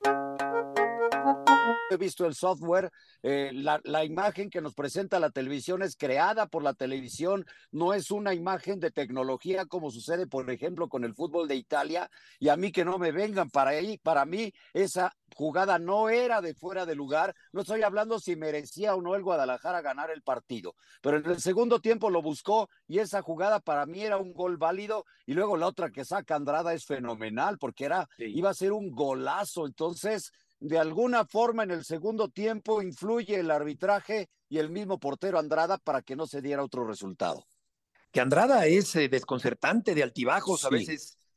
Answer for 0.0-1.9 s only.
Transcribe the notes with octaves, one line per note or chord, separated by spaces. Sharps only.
C#3 G#4
C#3
A#4
A#3 G#4
A#4
C#3
C#4
C#4 A#4
A#3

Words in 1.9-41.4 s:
he visto el software. Eh, la, la, imagen que nos presenta la televisión es creada por la televisión, no es una imagen de tecnología como sucede, por ejemplo, con el fútbol de Italia. Y a mí que no me vengan para ahí, para mí esa jugada no era de fuera de lugar. No estoy hablando si merecía o no el Guadalajara ganar el partido, pero en el segundo tiempo lo buscó y esa jugada para mí era un gol válido y luego la otra que saca Andrada es fenomenal porque era iba a ser un golazo. Entonces, de alguna forma en el segundo tiempo influye el arbitraje y el mismo portero Andrada para que no se diera otro resultado. Que Andrada es eh, desconcertante de altibajos, a veces